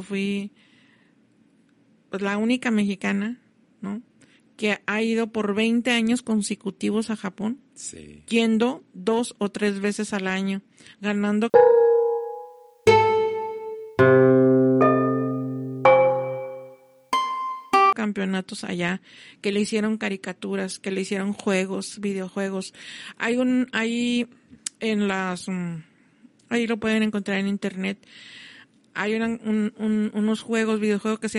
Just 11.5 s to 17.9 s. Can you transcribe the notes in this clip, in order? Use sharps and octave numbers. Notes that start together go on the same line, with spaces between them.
A#4 B4 G#5
A4
C3
A4 D#5
C5 G#5 C#6
C6
G4